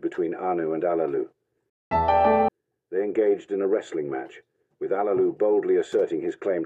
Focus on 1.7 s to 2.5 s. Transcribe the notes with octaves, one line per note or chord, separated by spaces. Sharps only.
E2 E5 A5
D5 G5
A3 D5 G5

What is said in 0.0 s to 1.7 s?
between Anu and Alalu.